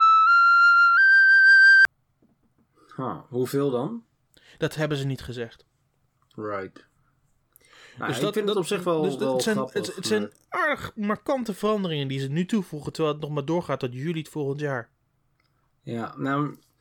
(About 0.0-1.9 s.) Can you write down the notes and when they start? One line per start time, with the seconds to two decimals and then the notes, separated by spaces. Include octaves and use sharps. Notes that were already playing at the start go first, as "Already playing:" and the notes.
Already playing: E6
0.27 F6
0.97 G6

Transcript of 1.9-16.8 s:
Huh, hoeveel dan? Dat hebben ze niet gezegd. Right. Nou, dus ik dat, vind het op zich wel, dus wel het zijn, grappig. Het, het zijn aardig markante veranderingen die ze nu toevoegen, terwijl het nog maar doorgaat tot juli het volgend jaar. Ja, nou,